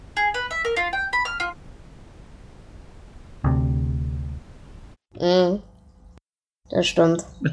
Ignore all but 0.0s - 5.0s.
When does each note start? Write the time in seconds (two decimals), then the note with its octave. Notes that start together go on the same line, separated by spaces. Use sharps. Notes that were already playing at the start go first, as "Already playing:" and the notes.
0.17 G#4
0.34 B4
0.51 E5
0.65 A#4
0.76 F4
0.93 G5
1.13 B5
1.25 F6
1.40 F4
3.44 D2 C3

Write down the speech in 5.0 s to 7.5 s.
Mhm. Das stimmt.